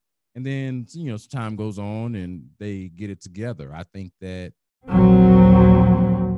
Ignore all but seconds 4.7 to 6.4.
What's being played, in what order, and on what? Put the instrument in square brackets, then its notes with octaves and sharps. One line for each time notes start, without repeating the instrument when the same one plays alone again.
[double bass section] A#1 D#2 F#3 C4